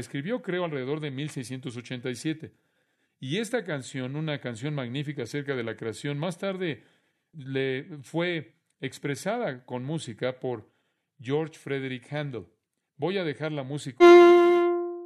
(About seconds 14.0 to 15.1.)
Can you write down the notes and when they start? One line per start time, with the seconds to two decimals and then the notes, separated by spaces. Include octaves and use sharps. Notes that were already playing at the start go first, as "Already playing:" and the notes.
Already playing: F4